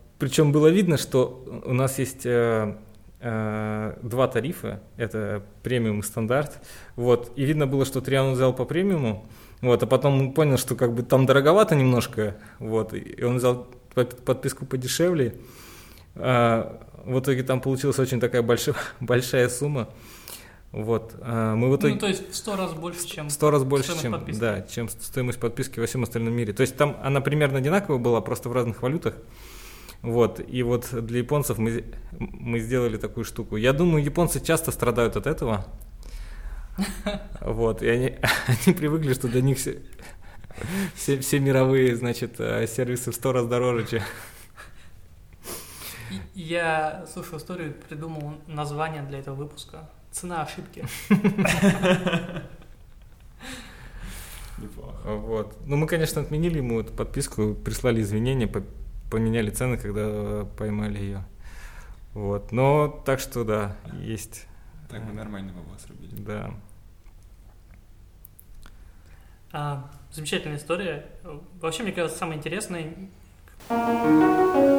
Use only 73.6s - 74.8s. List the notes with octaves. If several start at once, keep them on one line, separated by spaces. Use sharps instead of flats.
A#3
A#3
D#3
F#4
F#4
C#4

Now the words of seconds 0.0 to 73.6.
Причем было видно, что у нас есть э, э, два тарифа, это премиум и стандарт. Вот, и видно было, что Триан взял по премиуму, вот, а потом он понял, что как бы там дороговато немножко, вот, и он взял подписку подешевле. А, в итоге там получилась очень такая большая, большая сумма. Вот, а, мы в итоге... Ну, то есть в сто раз больше, чем... В сто раз больше, чем, подписки. да, чем стоимость подписки во всем остальном мире. То есть там она примерно одинаковая была, просто в разных валютах. Вот, и вот для японцев мы, мы сделали такую штуку. Я думаю, японцы часто страдают от этого. Вот, и они, они привыкли, что для них все, все, мировые, значит, э, сервисы в сто раз дороже, чем... Я, слушаю историю, придумал название для этого выпуска. Цена ошибки. Неплохо. Вот. Ну, мы, конечно, отменили ему эту подписку, прислали извинения, по- поменяли цены, когда э, поймали ее. Вот. Но так что да, есть. Так бы нормально бабла срубили. Да. А, замечательная история. Вообще, мне кажется, самое интересное,